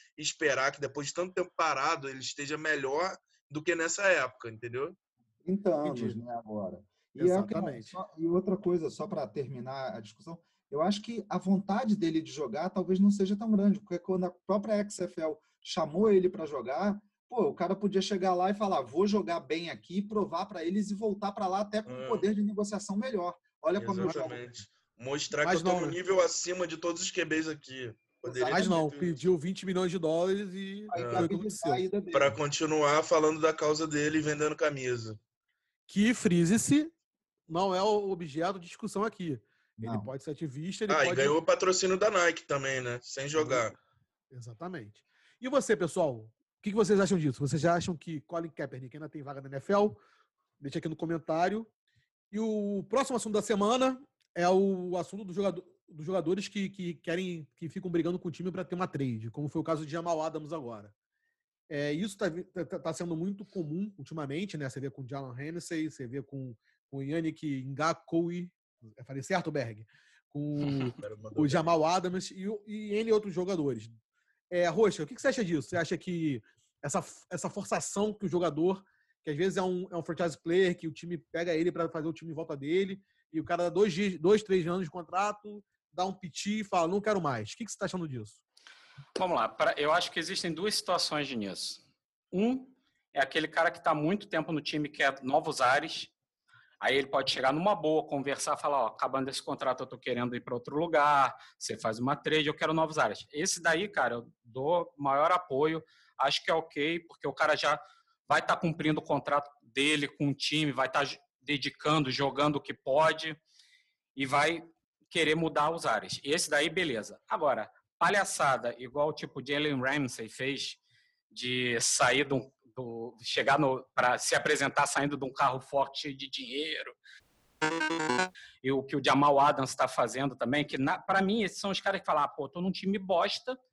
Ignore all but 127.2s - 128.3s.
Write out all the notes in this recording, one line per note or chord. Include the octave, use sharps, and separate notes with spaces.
D#3
E3
D#4
E3
D#3
B2
F#3